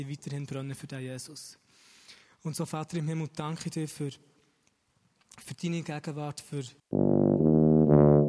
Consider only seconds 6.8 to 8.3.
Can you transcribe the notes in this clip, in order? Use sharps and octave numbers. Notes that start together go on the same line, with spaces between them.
G1
D#2
D2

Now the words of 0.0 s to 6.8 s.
ich weiterhin brenne für den Jesus. Und so, Vater im Himmel, danke dir für, für deine Gegenwart, für